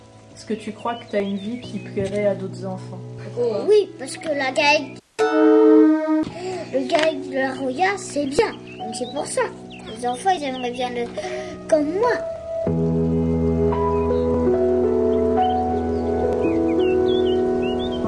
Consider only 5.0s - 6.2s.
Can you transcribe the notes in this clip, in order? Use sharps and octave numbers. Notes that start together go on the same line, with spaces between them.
D#4 A4 F#5